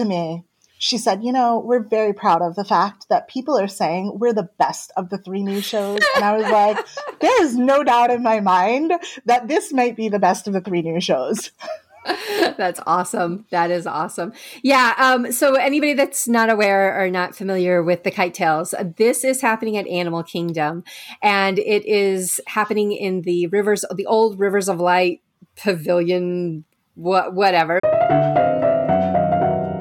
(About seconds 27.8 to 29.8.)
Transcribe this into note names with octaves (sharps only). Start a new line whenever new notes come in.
D#5
E5
F5
D3 E5 F#5
C4 D#5 F5
C4 D5 E5
F#2 E5 F#5
D#3 D#5 F5
F5
F#3 E5 F#5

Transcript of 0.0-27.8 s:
me, she said, You know, we're very proud of the fact that people are saying we're the best of the three new shows. And I was like, There is no doubt in my mind that this might be the best of the three new shows. That's awesome. That is awesome. Yeah. Um, so anybody that's not aware or not familiar with the kite tails, this is happening at Animal Kingdom and it is happening in the rivers, the old Rivers of Light pavilion what whatever.